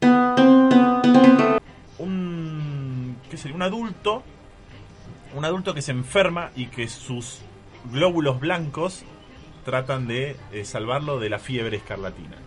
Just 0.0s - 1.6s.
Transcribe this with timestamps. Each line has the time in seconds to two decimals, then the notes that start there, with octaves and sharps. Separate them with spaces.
0.02 B3
0.37 C4
0.71 B3
1.04 B3
1.14 C4
1.24 B3
1.39 A3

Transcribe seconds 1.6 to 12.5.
un ¿qué sería? un adulto un adulto que se enferma y que sus glóbulos blancos tratan de eh, salvarlo de la fiebre escarlatina.